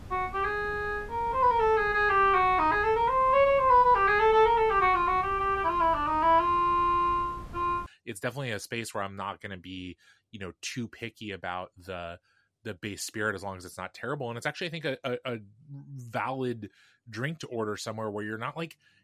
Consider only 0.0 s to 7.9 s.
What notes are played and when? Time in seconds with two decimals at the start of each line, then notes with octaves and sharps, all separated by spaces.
0.11 F#4
0.34 G4
0.44 G#4
1.10 A#4
1.33 C5
1.43 B4
1.51 A#4
1.59 A4
1.77 G#4
1.93 G#4
2.09 G4
2.34 F#4
2.59 D#4
2.71 G#4
2.84 A4
2.96 A#4
3.08 C5
3.33 C#5
3.46 C#5
3.59 C5
3.70 B4
3.83 B4
3.95 G4
4.07 G#4
4.20 A4
4.33 A4
4.45 A#4
4.57 A4
4.70 G4
4.81 F#4
4.95 F4
5.07 F#4
5.23 G4
5.39 G4
5.56 G4
5.64 E4
5.69 F4
5.80 E4
5.94 D4
6.06 D#4
6.22 E4
6.39 F4
7.54 F4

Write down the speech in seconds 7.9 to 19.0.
it's definitely a space where I'm not going to be, you know, too picky about the the base spirit as long as it's not terrible. And it's actually, I think, a, a, a valid drink to order somewhere where you're not like,